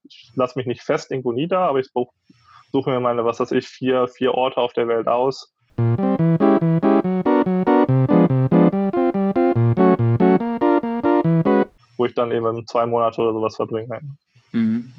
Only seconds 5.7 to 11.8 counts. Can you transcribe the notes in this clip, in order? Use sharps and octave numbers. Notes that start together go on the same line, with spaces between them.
A#2
G3 C4
E3
G#3 C#4 E4 G4
E3
G#3 C#4 E4 G4
F#3
B3 D4 F#4 A#4
F#3
B3 D4 F#4 A#4
C3
F3 G#3 B3 D4
C3
F3 G#3 B3 D4
G3
C4 F4
G3
C4 F4
A#2
F#3 A3 C#4 F#4
A#2
F#3 A3 C#4 F#4
A#3
D4 F4 A#4
A#3
D4 F4 A#4
E3
G#3 C#4 F#4 B4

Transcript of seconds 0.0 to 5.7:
Ich lasse mich nicht fest irgendwo nieder, aber ich suche mir meine, was weiß ich, vier, vier Orte auf der Welt aus,